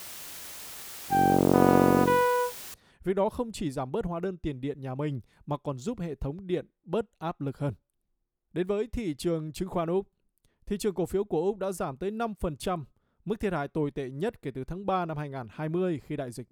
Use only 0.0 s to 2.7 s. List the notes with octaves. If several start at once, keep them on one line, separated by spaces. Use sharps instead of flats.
F#1 G5
B3
B4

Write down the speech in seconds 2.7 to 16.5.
Việc đó không chỉ giảm bớt hóa đơn tiền điện nhà mình mà còn giúp hệ thống điện bớt áp lực hơn. Đến với thị trường chứng khoán Úc, thị trường cổ phiếu của Úc đã giảm tới 5%, mức thiệt hại tồi tệ nhất kể từ tháng 3 năm 2020 khi đại dịch